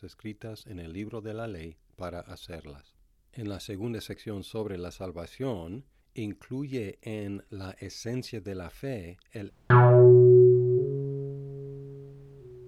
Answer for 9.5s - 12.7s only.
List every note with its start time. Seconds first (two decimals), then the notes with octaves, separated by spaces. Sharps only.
9.70 B2
10.78 C#3
12.40 B2